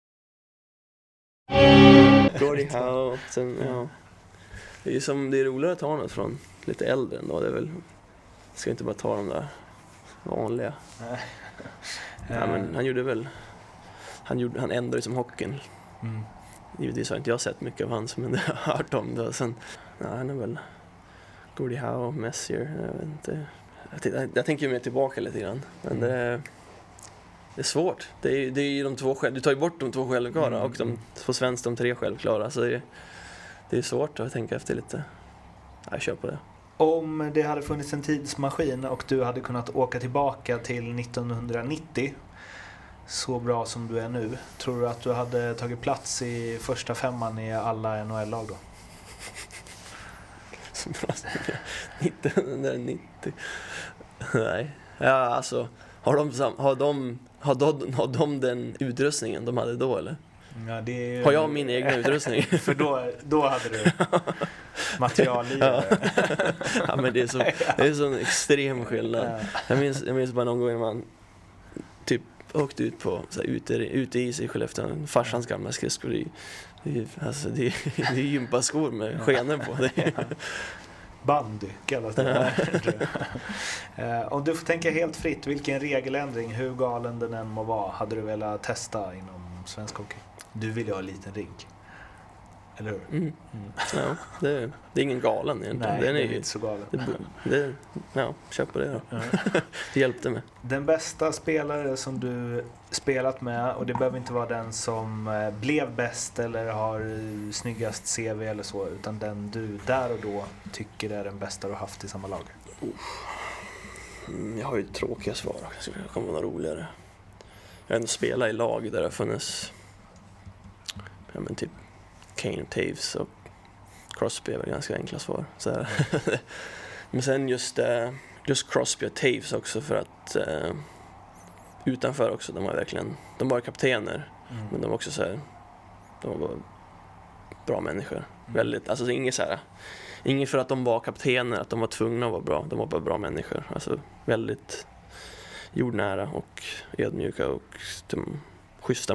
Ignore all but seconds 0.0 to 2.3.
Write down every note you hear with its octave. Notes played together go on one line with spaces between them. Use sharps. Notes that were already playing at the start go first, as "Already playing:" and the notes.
C#2 G#2 C#4 G4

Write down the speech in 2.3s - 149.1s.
Gordie Howe, sen ja. Det är ju som, det är roligare att ta något från lite äldre ändå. Det är väl, ska inte bara ta de där vanliga. Ja, men han gjorde väl, han, gjorde, han ändrade som hockeyn. Mm. Givetvis har inte jag sett mycket av hans men jag har hört om det. Och sen, ja, han är väl Gordie Howe, Messier, jag vet inte. Jag, tittar- jag tänker mer tillbaka lite grann. Men det, är- det är svårt. Det är, det är de två du tar ju bort de två självklara Mm. och de, på svenskt de tre självklara. Så det, är- det är svårt att tänka efter lite. Ja, Jag kör på det. Om det hade funnits en tidsmaskin och du hade kunnat åka tillbaka till 1990 så bra som du är nu, tror du att du hade tagit plats i första femman i alla NHL-lag då? Så bra som jag- 1990. Nej, Ja, alltså, har de, har, de, har, de, har de den utrustningen de hade då eller? Ja, ju- Har jag min egna utrustning? För då, då hade du materialgivare. ja, men det är så, det är så en extrem skillnad. Ja. Jag minns, jag minns bara någon gång när man typ åkte ut på så här, ute, ute is i Skellefteå, farsans gamla skridskor. Det, är- det, är- alltså, det, är- det är gympaskor med skenor på. Det Bandy kallas det. Eh, Om du får tänka helt fritt, vilken regeländring, hur galen den än må vara, hade du velat testa inom svensk hockey? Du vill ju ha en liten rink. Eller hur? mm, ja, det, det är ingen galen egentligen. Nej, Den är är ju, inte så galet. det, det, ja, kör på det då. Det hjälpte mig. Den bästa spelare som du spelat med och det behöver inte vara den som eh, blev bäst eller har snyggast CV eller så utan den du där och då tycker är den bästa du haft i samma lag. Mm, Jag har ju tråkiga svar. Jag skulle komma något roligare. Jag har ändå spelat i lag där det har funnits ja, men typ Kane, Taves och Crosby är väl ganska enkla svar. Så men sen just, eh, just Crosby och Taves också för att eh, utanför också, de var verkligen, de var kaptener men de var också så här, de var bra människor. Väldigt, alltså inget så här, inget för att de var kaptener, att de var tvungna att vara bra. De var bara bra människor. Alltså väldigt jordnära och ödmjuka och de, schyssta